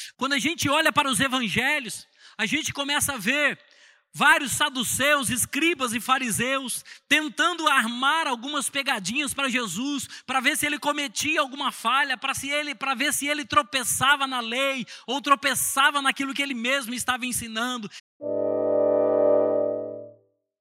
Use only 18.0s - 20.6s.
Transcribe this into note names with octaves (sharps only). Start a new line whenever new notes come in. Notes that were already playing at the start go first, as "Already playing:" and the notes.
A2 D4 G4 B4 D5 D#5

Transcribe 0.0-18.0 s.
Quando a gente olha para os evangelhos, a gente começa a ver vários saduceus, escribas e fariseus tentando armar algumas pegadinhas para Jesus, para ver se ele cometia alguma falha, para se ele, para ver se ele tropeçava na lei ou tropeçava naquilo que ele mesmo estava ensinando.